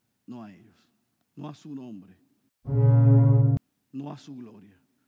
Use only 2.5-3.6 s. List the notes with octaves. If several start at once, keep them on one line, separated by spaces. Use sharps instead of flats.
A#2 C#3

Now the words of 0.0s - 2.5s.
no a ellos, no a su nombre,